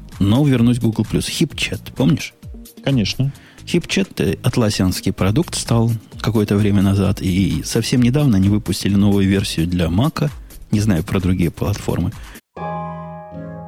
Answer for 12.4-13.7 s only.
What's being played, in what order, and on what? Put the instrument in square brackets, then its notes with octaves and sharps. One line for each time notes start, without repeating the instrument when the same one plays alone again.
[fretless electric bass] E2 [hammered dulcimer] D#5 G#5 D6 [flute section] B5 C6
[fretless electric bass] E2 G#2 [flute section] C#4 C5